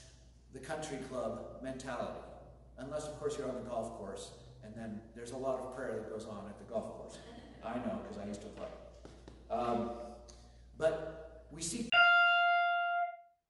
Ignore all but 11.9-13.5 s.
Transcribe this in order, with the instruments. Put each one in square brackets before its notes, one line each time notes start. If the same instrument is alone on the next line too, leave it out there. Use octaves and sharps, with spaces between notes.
[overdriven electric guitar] F5